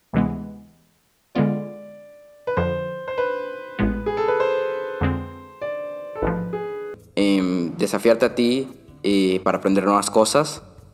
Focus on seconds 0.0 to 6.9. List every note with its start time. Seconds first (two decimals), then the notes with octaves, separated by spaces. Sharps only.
0.13 D2 C3 E3 G#3 B3
1.35 D3 G#3 B3 F4 D5
2.47 B4
2.57 F2 D3 F3 C5
3.08 C5
3.18 B4
3.79 A1 A2 G#3 B3
4.06 G#4
4.17 A4
4.28 B4
4.40 C5
5.01 F2 D3 G#3 C4
5.62 D5
6.15 A4
6.22 A1 G#2 F3 B4
6.53 G#4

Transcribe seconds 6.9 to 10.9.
Em, desafiarte a ti eh, para aprender nuevas cosas